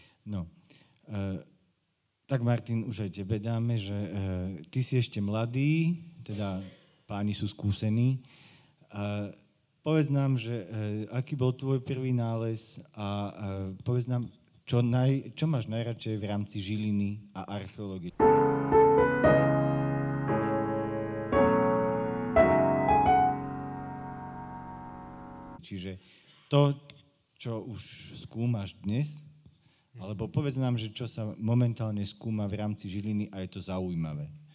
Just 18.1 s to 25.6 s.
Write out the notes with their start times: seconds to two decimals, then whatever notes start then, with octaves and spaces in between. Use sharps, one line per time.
18.19 E2 C#3 G#3 B3 A4
18.72 A4
18.98 B4
19.24 C#2 C#3 E3 G#3 D#5
20.28 A2 G#3 C#4 G#4
21.32 E2 B2 F#3 A3 C#4 C#5
22.36 F#2 C#3 G#3 D#4 F#4 E5
22.88 G#5
23.06 F#5